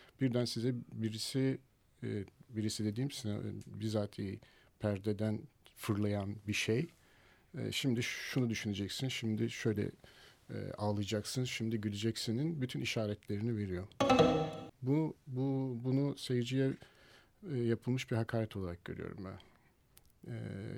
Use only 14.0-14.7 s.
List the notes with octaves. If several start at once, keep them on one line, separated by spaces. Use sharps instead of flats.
C#4
C4
D#3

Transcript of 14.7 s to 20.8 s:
Bu, bu bunu seyirciye e, yapılmış bir hakaret olarak görüyorum ben. E,